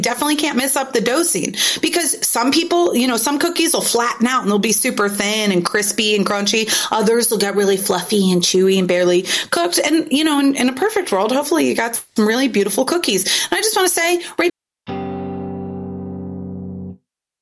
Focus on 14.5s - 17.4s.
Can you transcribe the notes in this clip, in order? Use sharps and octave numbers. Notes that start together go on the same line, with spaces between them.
F#2 C#3 B3 G4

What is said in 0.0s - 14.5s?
definitely can't miss up the dosing because some people, you know, some cookies will flatten out and they'll be super thin and crispy and crunchy. Others will get really fluffy and chewy and barely cooked. And, you know, in, in a perfect world, hopefully you got some really beautiful cookies. And I just want to say right